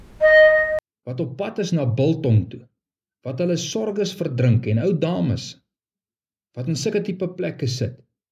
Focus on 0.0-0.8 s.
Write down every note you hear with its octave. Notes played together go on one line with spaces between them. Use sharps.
D#5